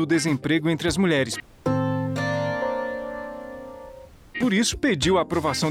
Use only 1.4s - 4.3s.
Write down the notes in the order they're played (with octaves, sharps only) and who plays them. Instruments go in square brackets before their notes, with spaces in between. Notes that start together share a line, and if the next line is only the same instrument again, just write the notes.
[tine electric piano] A2 D#3 [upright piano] C4 [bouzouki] A4
[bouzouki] A#3 D4
[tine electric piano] C5 C#5 A#5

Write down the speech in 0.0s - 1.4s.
o desemprego entre as mulheres.